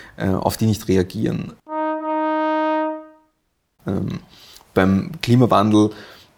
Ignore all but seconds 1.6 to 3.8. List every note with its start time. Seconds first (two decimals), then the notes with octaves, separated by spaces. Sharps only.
1.70 D#4
2.02 D#4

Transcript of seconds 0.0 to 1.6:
äh, auf die nicht reagieren.